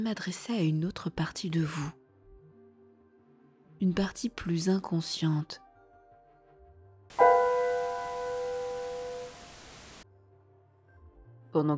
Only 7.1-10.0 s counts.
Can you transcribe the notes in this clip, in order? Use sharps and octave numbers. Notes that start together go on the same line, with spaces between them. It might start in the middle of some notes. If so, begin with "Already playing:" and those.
B4 F5 G5 B5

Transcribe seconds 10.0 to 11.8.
Pendant